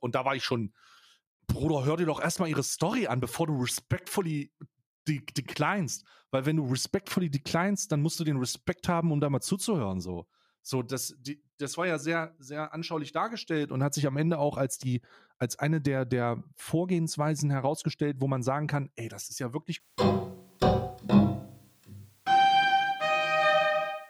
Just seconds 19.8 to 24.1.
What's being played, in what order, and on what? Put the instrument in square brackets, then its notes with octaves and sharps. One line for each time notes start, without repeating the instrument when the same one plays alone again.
[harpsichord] F#2 C#3 G4 B4 C6
G4 G#4 B4 C5 D5 F#5
C2 G#2 C#3
[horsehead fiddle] G5
D#5 G5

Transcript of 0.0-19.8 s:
Und da war ich schon, Bruder, hör dir doch erstmal ihre Story an, bevor du respectfully de declinest. Weil wenn du respectfully declinest, dann musst du den Respekt haben, um da mal zuzuhören, so. So, das, die, das war ja sehr, sehr anschaulich dargestellt und hat sich am Ende auch als die, als eine der, der Vorgehensweisen herausgestellt, wo man sagen kann, ey, das ist ja wirklich